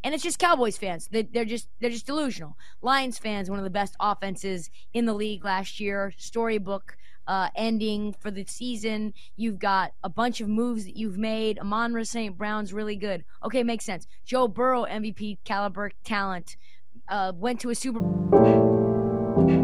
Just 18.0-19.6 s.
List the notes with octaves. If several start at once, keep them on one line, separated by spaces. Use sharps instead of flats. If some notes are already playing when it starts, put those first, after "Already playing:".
Already playing: G2 D3 F3
A#2 A3 E4 G4 C#5
F1 F2 E3 G3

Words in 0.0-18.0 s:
and it's just Cowboys fans. They, they're just they're just delusional. Lions fans, one of the best offenses in the league last year. Storybook uh, ending for the season. You've got a bunch of moves that you've made. Amon St. Brown's really good. Okay, makes sense. Joe Burrow, MVP caliber talent uh, went to a Super